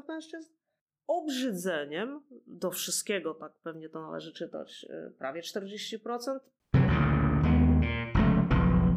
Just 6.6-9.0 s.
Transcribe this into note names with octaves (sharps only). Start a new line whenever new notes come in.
C3 E3 F#3
A1 D2 A#2 C#3
D#2 G#3 B3
A#2
F1 C#2 A3
F#1 B1 F2 E3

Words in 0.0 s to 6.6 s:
mężczyzn. Obrzydzeniem do wszystkiego, tak pewnie to należy czytać, prawie 40%,